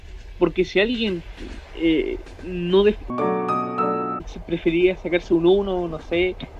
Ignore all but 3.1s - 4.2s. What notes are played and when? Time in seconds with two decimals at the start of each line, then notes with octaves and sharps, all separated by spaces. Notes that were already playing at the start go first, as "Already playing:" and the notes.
Already playing: B2 C#6
3.18 F#3 A3 D4 D6
3.48 B2 D#6
3.78 F#3 A3 D4 E6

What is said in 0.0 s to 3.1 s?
Porque si alguien eh, no